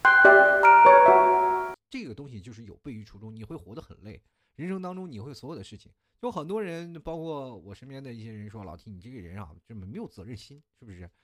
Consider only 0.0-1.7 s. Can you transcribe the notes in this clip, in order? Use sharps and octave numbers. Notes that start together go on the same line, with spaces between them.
G5 C6 F#6
G4 D5 E5
A#5 F6 D7
B4 C#5
F#4 E5